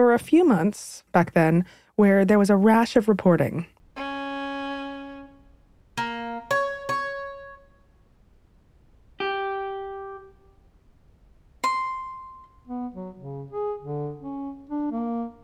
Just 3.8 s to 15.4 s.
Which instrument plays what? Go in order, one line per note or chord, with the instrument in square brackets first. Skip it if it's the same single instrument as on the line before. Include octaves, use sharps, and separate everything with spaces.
[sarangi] C#4
[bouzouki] A#3
C#5
C#5
[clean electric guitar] G4
[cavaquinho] C6
[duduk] B3
F#3
C#3
G#4
D3
C#4
D4
A#3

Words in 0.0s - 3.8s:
were a few months back then where there was a rash of reporting